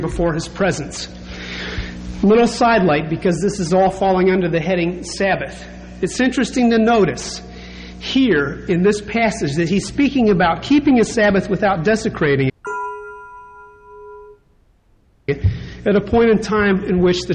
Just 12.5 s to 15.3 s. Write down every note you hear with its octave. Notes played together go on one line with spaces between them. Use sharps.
G#4 B5 F6